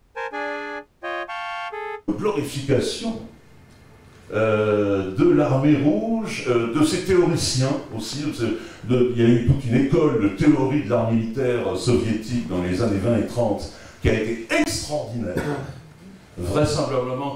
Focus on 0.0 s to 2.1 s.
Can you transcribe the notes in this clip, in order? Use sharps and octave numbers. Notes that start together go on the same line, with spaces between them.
A#4 C5 G#5 A5
D4 G#4 D5 G#5
F4 C#5 D#5 G5
F5 G5 A5 C#6
G#4 A4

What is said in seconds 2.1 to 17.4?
glorification euh, de l'armée rouge, euh, de ses théoriciens aussi. il y a eu toute une école de théorie de l'art militaire soviétique dans les années 20 et 30 qui a été extraordinaire, vraisemblablement